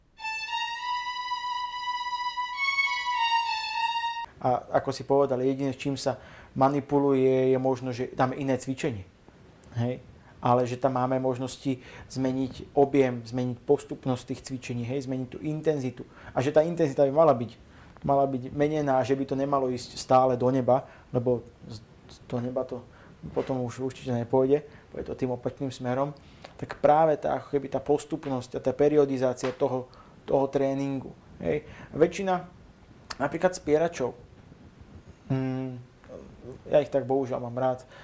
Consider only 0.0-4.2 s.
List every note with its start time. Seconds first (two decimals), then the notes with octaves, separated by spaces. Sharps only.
0.20 A5
0.50 A#5
0.80 B5
1.69 B5
2.58 C#6
2.88 B5
3.17 A#5
3.47 A5
3.76 A#5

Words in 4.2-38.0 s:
A ako si povedal, jediné, s čím sa manipuluje, je možno, že tam iné cvičenie. Hej? Ale že tam máme možnosti zmeniť objem, zmeniť postupnosť tých cvičení, hej? zmeniť tú intenzitu. A že tá intenzita by mala byť, mala byť menená, že by to nemalo ísť stále do neba, lebo do neba to potom už určite nepôjde, pôjde to tým opačným smerom, tak práve tá, keby tá postupnosť a tá periodizácia toho, toho tréningu. Hej. väčšina napríklad spieračov, hmm, ja ich tak bohužiaľ mám rád,